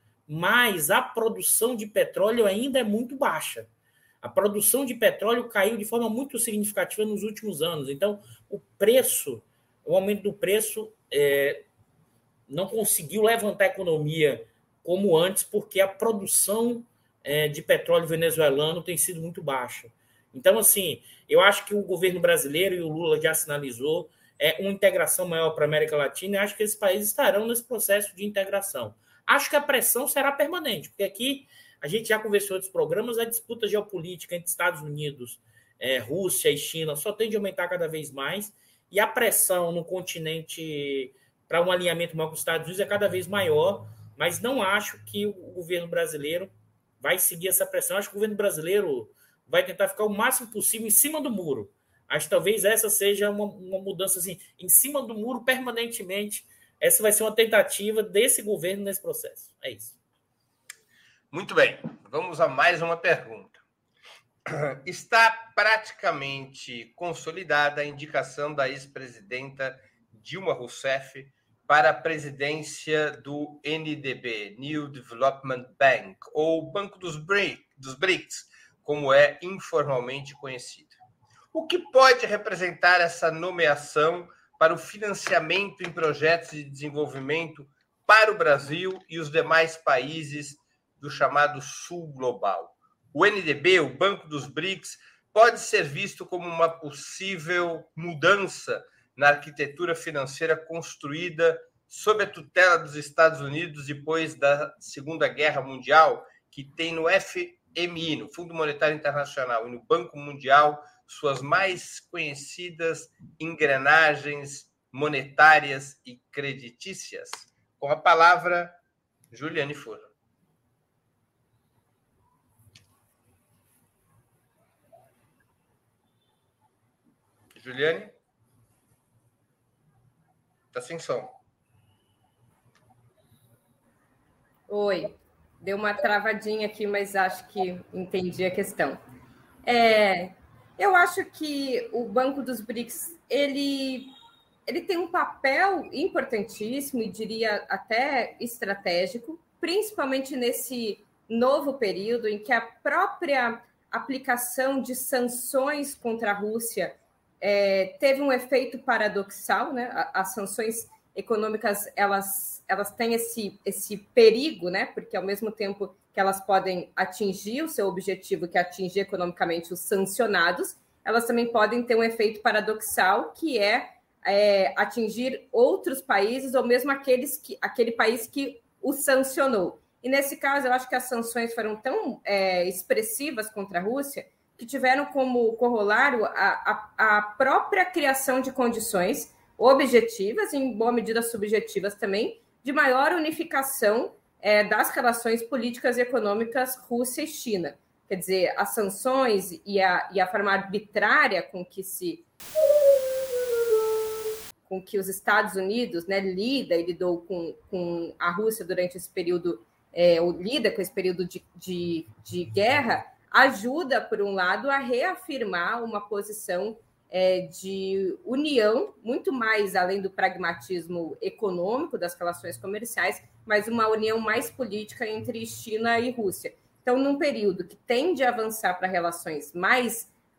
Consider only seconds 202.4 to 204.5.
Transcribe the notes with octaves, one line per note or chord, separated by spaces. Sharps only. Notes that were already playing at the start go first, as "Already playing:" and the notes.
D#5
C#5
D5
C#5
C5
B4
A#4
A4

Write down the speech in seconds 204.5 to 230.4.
com que os Estados Unidos né, lida e lidou com, com a Rússia durante esse período, é, ou lida com esse período de, de, de guerra, ajuda, por um lado, a reafirmar uma posição é, de união, muito mais além do pragmatismo econômico das relações comerciais, mas uma união mais política entre China e Rússia. Então, num período que tende a avançar para relações mais